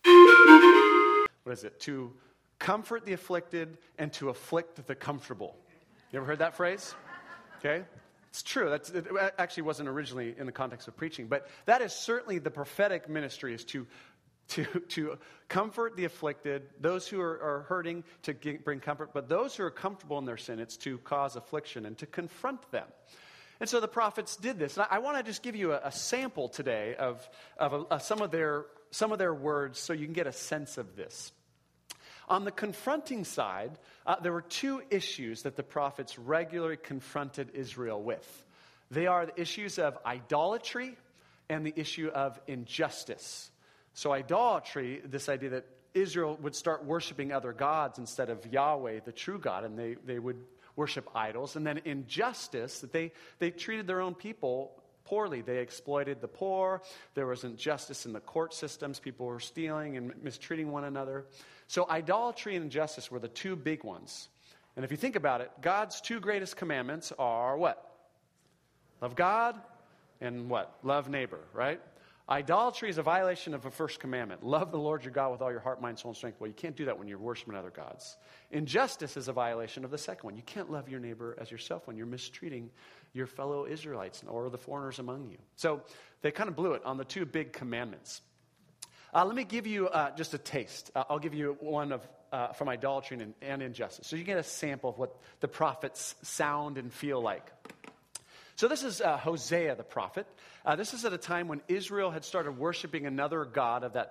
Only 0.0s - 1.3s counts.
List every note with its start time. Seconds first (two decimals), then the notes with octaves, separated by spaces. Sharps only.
0.05 F4
0.27 A#4
0.46 D#4
0.60 F4
0.74 G#4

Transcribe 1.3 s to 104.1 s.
what is it, to comfort the afflicted and to afflict the comfortable. You ever heard that phrase? Okay. It's true. That's, it actually wasn't originally in the context of preaching, but that is certainly the prophetic ministry is to, to, to comfort the afflicted, those who are, are hurting to get, bring comfort, but those who are comfortable in their sin, it's to cause affliction and to confront them. And so the prophets did this. And I, I want to just give you a, a sample today of, of a, a, some, of their, some of their words so you can get a sense of this. On the confronting side, uh, there were two issues that the prophets regularly confronted Israel with. They are the issues of idolatry and the issue of injustice. So, idolatry, this idea that Israel would start worshiping other gods instead of Yahweh, the true God, and they, they would worship idols. And then injustice, that they, they treated their own people poorly. They exploited the poor. There was injustice in the court systems. People were stealing and mistreating one another. So, idolatry and injustice were the two big ones. And if you think about it, God's two greatest commandments are what? Love God and what? Love neighbor, right? Idolatry is a violation of the first commandment. Love the Lord your God with all your heart, mind, soul, and strength. Well, you can't do that when you're worshiping other gods. Injustice is a violation of the second one. You can't love your neighbor as yourself when you're mistreating your fellow Israelites or the foreigners among you. So they kind of blew it on the two big commandments. Uh, let me give you uh, just a taste. Uh, I'll give you one of, uh, from idolatry and, and injustice. So you get a sample of what the prophets sound and feel like. So, this is uh, Hosea the prophet. Uh, this is at a time when Israel had started worshiping another god of that